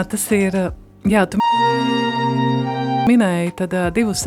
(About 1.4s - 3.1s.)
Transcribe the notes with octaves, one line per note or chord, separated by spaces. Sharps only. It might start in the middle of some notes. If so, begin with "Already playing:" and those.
Already playing: A#5
C3 A#3
C3 A#3 A#5
C3 A#3 G5